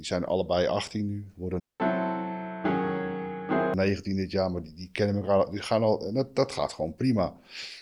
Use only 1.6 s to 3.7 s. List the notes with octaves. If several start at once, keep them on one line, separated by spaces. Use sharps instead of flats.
F#3 C4 E4 A4
D#3 F#3 C#4 G#4
D#3 F#3 C4 E4 G#4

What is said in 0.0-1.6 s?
zijn allebei 18 nu, worden